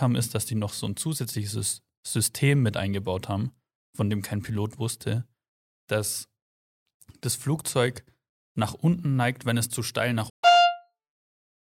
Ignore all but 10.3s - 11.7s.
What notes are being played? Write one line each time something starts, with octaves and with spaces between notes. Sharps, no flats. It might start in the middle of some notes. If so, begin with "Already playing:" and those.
F5